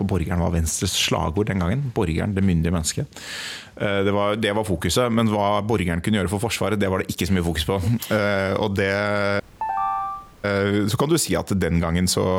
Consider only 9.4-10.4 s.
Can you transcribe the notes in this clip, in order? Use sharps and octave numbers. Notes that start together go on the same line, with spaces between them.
A5
G5
D6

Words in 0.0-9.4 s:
For borgeren var Venstres slagord den gangen. Borgeren, det myndige mennesket. Det var, det var, fokuset, men hva borgeren kunne gjøre for Forsvaret, det var det ikke så mye fokus på. Og det,